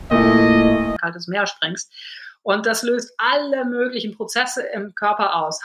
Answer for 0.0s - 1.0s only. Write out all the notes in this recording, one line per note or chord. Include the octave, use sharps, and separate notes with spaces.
A#2 A3 E4 D#5